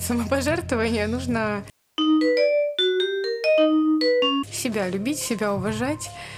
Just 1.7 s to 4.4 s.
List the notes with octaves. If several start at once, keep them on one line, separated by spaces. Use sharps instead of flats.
D#4
B4
D5
F#4
G4
A#4
D#5
D#4
B4
C#4